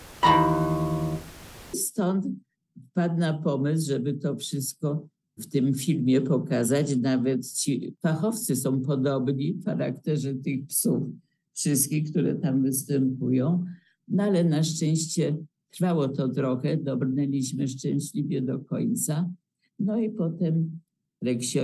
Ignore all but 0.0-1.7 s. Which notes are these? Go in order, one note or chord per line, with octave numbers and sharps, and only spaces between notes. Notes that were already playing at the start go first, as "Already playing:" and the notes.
D#2 E3 A#5 B5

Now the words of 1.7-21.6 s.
stąd wpadł na pomysł, żeby to wszystko w tym filmie pokazać. Nawet ci fachowcy są podobni w charakterze tych psów, wszystkich, które tam występują. No ale na szczęście trwało to trochę, dobrnęliśmy szczęśliwie do końca. No i potem Reksio